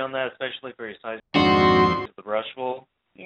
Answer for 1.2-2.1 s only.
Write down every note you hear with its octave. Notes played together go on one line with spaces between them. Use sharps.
G#1 F2 G#3 D4 F#4 C6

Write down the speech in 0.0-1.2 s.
on that, especially for your size